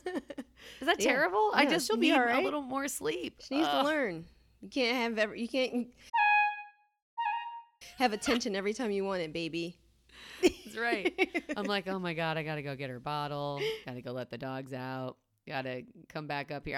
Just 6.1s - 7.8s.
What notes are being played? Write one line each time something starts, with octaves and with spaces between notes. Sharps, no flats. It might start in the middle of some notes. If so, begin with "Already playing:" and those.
A#5
G#5
A#5
G#5
A#5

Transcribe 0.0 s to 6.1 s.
Is that Yeah. terrible? I just she'll be need all right. a little more sleep. She needs Ugh. to learn. You can't have every, you can't